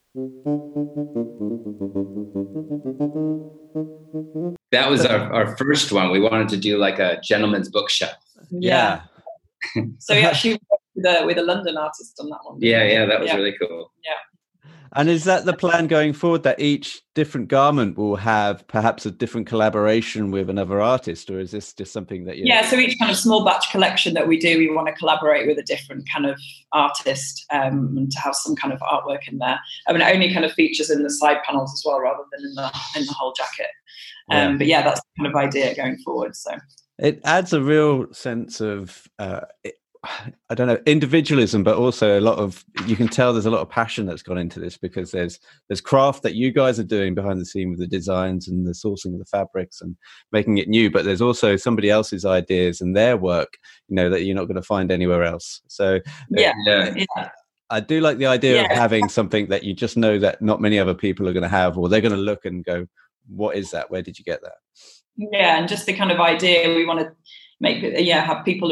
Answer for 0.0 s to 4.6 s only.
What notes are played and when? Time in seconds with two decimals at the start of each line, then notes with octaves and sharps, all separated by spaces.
0.16 C3
0.46 D3
0.76 D3
0.96 D3
1.15 A#2
1.40 G#2
1.50 A#2
1.65 G#2
1.80 G2
1.95 G2
2.15 G#2
2.35 G2
2.54 D#3
2.70 D3
2.85 C3
3.00 D3
3.15 D#3
3.75 D#3
4.14 D#3
4.35 D#3
4.41 F3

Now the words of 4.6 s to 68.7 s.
That was our, our first one. We wanted to do like a gentleman's bookshelf. Yeah. yeah. so we actually worked with a, with a London artist on that one. Yeah, yeah, that was yeah. really cool. Yeah. And is that the plan going forward that each different garment will have perhaps a different collaboration with another artist, or is this just something that you? Yeah, so each kind of small batch collection that we do, we want to collaborate with a different kind of artist um, and to have some kind of artwork in there. I mean, it only kind of features in the side panels as well, rather than in the in the whole jacket. Um, yeah. But yeah, that's the kind of idea going forward. So it adds a real sense of uh, I don't know individualism, but also a lot of you can tell there's a lot of passion that's gone into this because there's there's craft that you guys are doing behind the scene with the designs and the sourcing of the fabrics and making it new, but there's also somebody else's ideas and their work, you know, that you're not going to find anywhere else. So uh, yeah, yeah. yeah. I do like the idea yeah. of having something that you just know that not many other people are going to have, or they're going to look and go, "What is that? Where did you get that?" Yeah, and just the kind of idea we want to make yeah have people